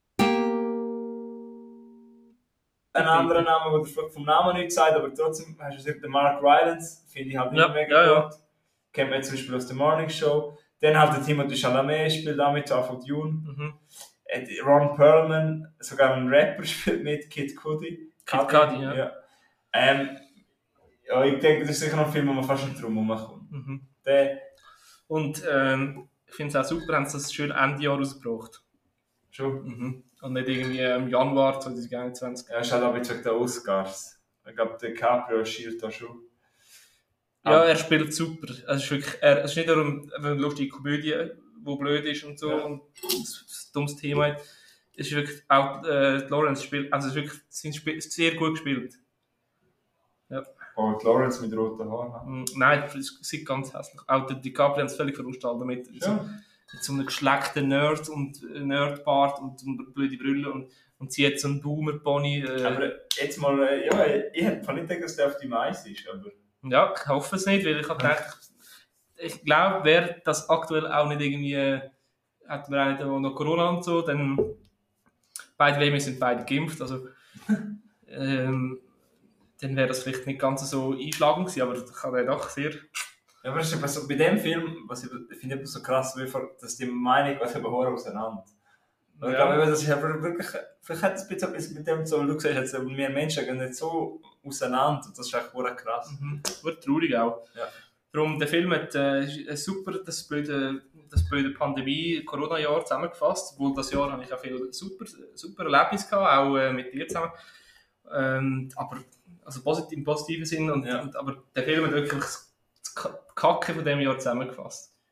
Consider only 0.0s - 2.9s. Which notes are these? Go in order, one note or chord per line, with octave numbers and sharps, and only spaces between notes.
A#3 G4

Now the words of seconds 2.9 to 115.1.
und ein anderer Name, der vom Namen nicht sagt, aber trotzdem hast du gesagt, der Mark Rylance, finde ich halt Ja, mega ja, ja. gut. Kennt man zum Beispiel aus der Morning Show. Dann halt der Timothy Chalamet spielt auch mit, auch von Dune. Mhm. Äh, Ron Perlman, sogar ein Rapper spielt mit, Kid Cudi. Kid Cudi, ja. Ähm, ja, ich denke, das ist sicher noch ein Film, wo man fast nicht drum herumkommt. Mhm. Der, Und ähm, ich finde es auch super, haben sie das schön Ende Jahr rausgebracht. schon. Mhm. Und nicht irgendwie im Januar 2021. Ja, ist halt auch wegen der Oscars. Ich glaube, der Caprio schielt da schon. Ja, er spielt super. Es ist wirklich, er, es ist nicht nur eine, eine lustige Komödie, die blöd ist und so Ja. und ein dummes Thema hat. Es ist wirklich auch, äh, Lawrence spielt, also es ist wirklich, sind Spiel, sehr gut gespielt. Oh, die Lawrence mit roten Haaren. Mm, Nein, es sieht ganz hässlich. Auch der DiCaprio hat es völlig veranstaltet damit. Ja. Mit so einem geschleckten Nerd und äh, Nerdbart und eine blöde Brille und, und sie hat so einen Boomer-Pony. Äh, Aber jetzt mal, äh, ja, ich hätte nicht gedacht, dass der auf die Mais ist, aber. Ja, ich hoffe es nicht, weil ich habe gedacht, ich glaube, wäre das aktuell auch nicht irgendwie, äh, hätten wir einen, der noch Corona und so, dann beide wir sind beide geimpft, also ähm, dann wäre das vielleicht nicht ganz so einschlagend gewesen, aber ich habe doch sehr, Ja, aber ist eben so, bei dem Film, was ich, ich finde eben so krass, wie vor- dass die Meinung was eben hoch auseinander. Ja. Ich glaube, das ist aber wirklich, vielleicht hat es ein bisschen etwas mit dem so, du gesagt hast, wir Menschen gehen nicht so auseinander, das ist echt verdammt krass. mhm. wird traurig auch. Ja. Darum, der Film hat äh, super das blöde, das blöde Pandemie-Corona-Jahr zusammengefasst, obwohl das Jahr habe ich auch viel super, super Erlebnisse gehabt, auch äh, mit dir zusammen. Ähm, aber, also positiv, im positiven Sinn, und, Ja. und, aber der Film hat wirklich das Ka- Kacke von dem Jahr zusammengefasst.